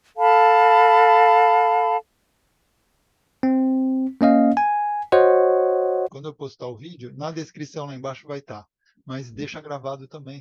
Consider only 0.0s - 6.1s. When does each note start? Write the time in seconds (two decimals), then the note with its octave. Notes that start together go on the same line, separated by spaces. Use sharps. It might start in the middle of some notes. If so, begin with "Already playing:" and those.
0.17 A4 F5 A5 B5
3.43 C4
4.21 A#3 C#4 D#5 F5
4.57 G#5
5.12 F#4 C5 C#5 D#5 F#5